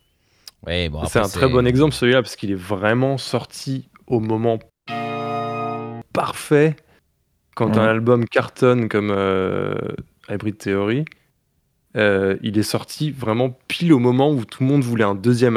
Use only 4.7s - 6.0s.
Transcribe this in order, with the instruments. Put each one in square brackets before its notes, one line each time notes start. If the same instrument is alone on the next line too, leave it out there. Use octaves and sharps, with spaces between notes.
[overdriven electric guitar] A#2 [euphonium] D3 [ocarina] F5 [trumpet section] D#6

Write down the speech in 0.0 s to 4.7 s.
Ouais, bon, c'est un très bon exemple celui-là parce qu'il est vraiment sorti au moment